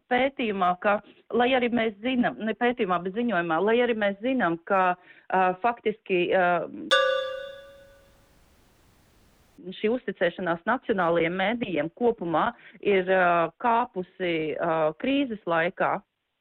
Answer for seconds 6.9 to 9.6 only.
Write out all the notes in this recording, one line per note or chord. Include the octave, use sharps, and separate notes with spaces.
C5 C#5 D6 F#6 G#6 F7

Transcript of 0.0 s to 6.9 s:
pētījumā, ka, lai arī mēs zinām, ne pētījumā, bet ziņojumā, lai arī mēs zinām, ka uh, faktiski uh,